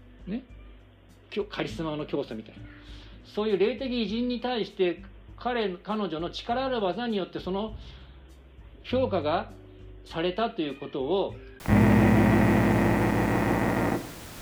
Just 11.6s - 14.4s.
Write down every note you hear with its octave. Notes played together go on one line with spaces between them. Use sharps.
A#1 G#2 B2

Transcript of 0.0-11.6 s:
ね。カリスマの教祖みたいな。そういう霊的偉人に対して彼彼女の力ある技によってその評価がされたということを